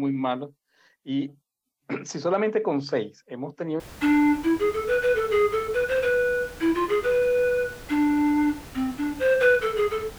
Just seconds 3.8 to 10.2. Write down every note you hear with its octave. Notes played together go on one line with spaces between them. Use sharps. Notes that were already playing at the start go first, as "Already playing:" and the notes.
D4
E4
G#4
A4
B4
B4
A4
G#4
A4
B4
C5
B4
E4
F4
G#4
B4
D4
C4
D4
C5
B4
A4
G#4
A4